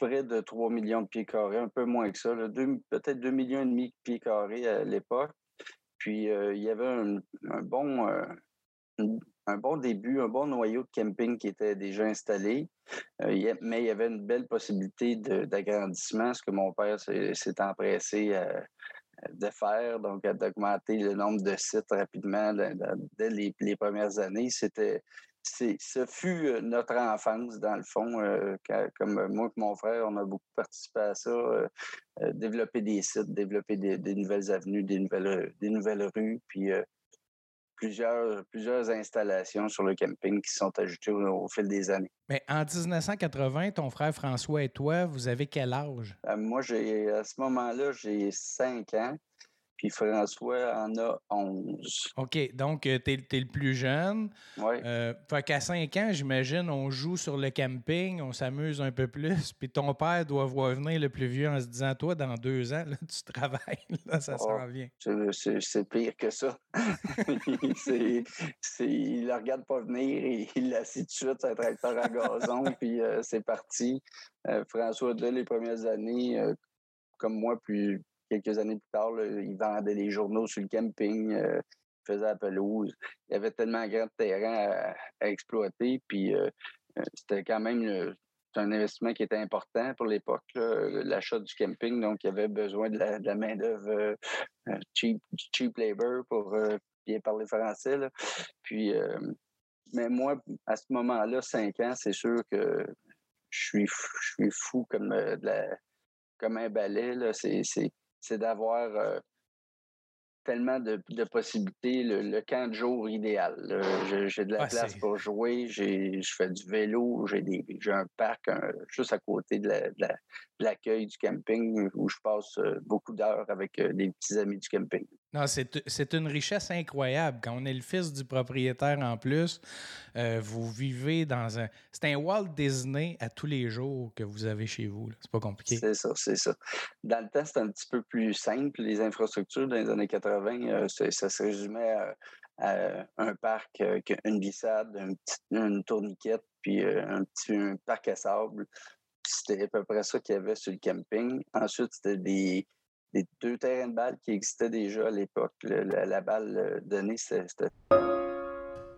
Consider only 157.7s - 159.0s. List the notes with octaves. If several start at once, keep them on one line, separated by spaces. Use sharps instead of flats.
C#4 F4 C#5 D#6